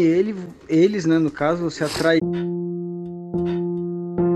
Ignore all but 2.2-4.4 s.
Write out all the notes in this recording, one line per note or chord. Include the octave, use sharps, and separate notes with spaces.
F3
F3
F3